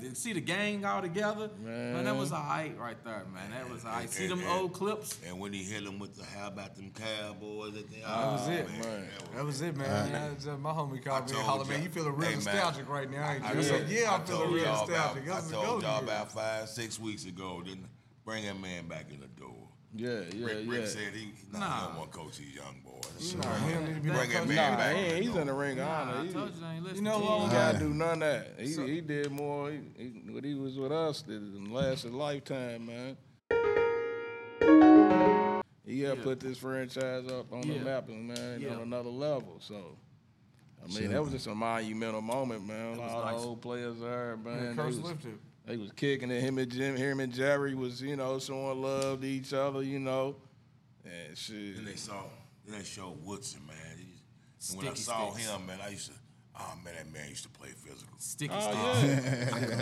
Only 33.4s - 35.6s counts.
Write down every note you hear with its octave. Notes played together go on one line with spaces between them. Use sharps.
A#4
G#4
A#4
A#4
D#4 C#5
F#4
G#3
F#3
F#3
G#3